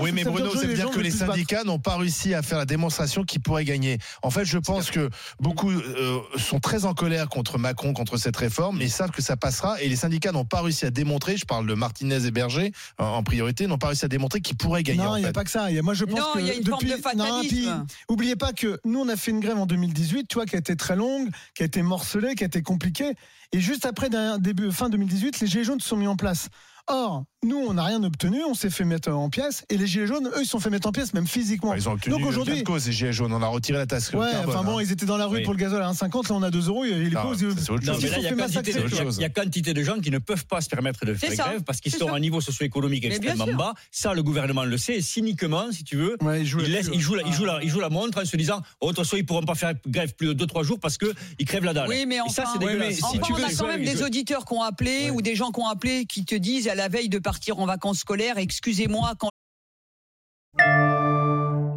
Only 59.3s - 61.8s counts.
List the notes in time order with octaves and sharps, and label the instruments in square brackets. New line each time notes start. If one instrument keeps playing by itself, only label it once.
[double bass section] D3 [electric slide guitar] E5 F5 [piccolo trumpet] D6 [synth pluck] A6